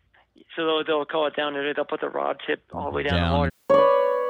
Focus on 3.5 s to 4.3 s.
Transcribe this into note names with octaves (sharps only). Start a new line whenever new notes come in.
B4 C#5 D5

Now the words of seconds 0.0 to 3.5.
So they'll, they'll call it down and dirty. They'll put the rod tip all the way down, Down the water.